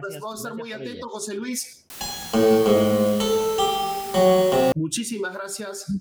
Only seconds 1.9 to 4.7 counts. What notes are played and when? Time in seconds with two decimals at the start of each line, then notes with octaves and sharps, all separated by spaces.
2.01 G#5
2.34 A2
2.66 G#2
3.20 A4
3.58 G4
4.14 F#3
4.52 C3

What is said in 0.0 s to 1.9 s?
vamos a estar muy atentos, José Luis.